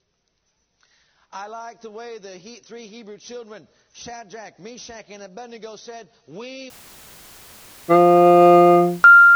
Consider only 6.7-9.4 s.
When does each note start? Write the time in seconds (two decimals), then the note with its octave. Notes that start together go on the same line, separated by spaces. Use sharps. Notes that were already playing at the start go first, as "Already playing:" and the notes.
7.90 F3
9.04 F6